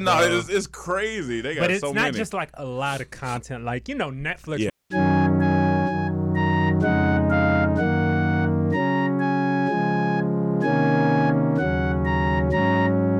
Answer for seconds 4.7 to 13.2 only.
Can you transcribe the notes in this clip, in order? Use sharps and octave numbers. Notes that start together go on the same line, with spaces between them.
F#2 D#3 F#3 C#4 G#5
G#5
F#2 D#3 F#3
A#5
F2 C#3 G#3 D#4 F#5
F5
F#2 D#3 A#3 F#5
C#3 F#3 C#4 A#5
G#5
C#3 F3 G#3
C3 D#3 A#3 C#4 G#5
D#2 C#3 F#3 C#4 F#5
A#5
G#2 F#3 C#4 A#5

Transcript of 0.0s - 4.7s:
No, it's, it's crazy. They got so many." But it's so not many. just like a lot of content. Like you know, Netflix Yeah.